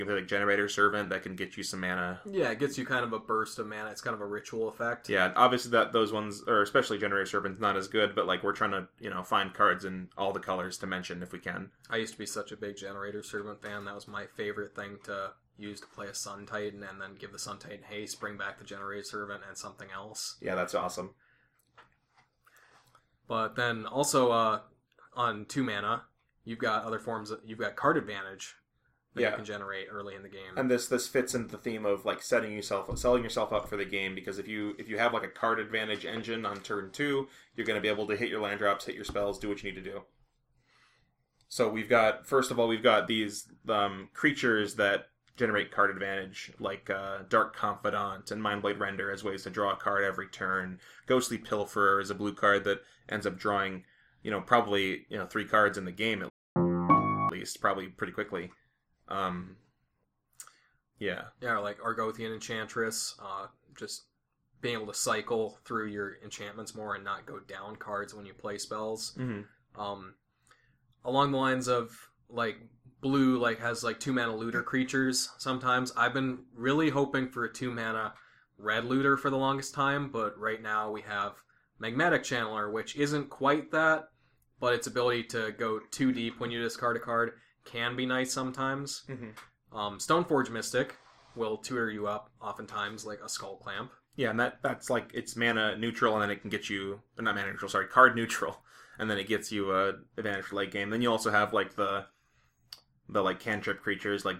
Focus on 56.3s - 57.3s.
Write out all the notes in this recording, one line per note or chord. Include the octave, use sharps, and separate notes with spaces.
F2
G#1 C#6